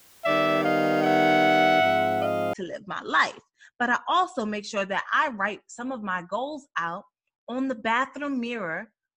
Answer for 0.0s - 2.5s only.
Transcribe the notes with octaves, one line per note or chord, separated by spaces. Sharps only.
D#3 G3 B3 D5 E5
D#5 F5
E5 F#5
G#2 F3 G#3 C4
D#5 F5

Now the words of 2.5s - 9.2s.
to live my life. But I also make sure that I write some of my goals out on the bathroom mirror